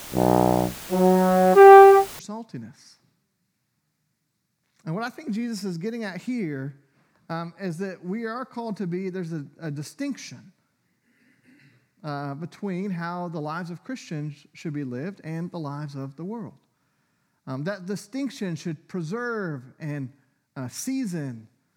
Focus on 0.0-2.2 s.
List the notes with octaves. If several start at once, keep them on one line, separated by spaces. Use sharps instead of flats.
B1
F#3
G4